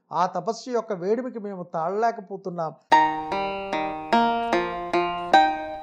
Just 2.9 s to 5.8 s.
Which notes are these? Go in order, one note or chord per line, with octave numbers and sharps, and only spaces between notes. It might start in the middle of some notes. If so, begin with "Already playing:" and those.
D#3 A#5
G3
D#3
A#3
F3
F3
D#4 G5